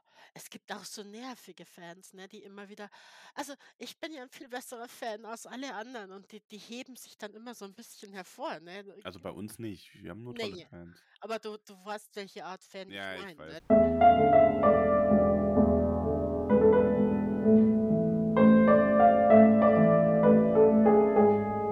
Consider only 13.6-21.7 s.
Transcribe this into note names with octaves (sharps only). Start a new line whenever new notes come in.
E2 E5
F5
D3
E5
E1 D5
E1
E2
D3
E1 B4
A4
B4
E1
A2
E3
A1 C5
D5
A1
F5
A2 E5
D5
E3
A1 B4
A4
A1
G#4
G#2 G#4